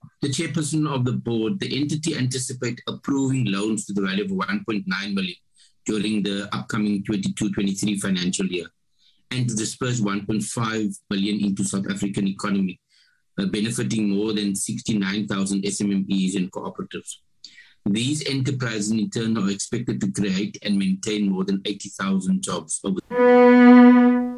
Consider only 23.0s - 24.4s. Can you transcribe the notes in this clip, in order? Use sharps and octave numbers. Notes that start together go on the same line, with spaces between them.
B3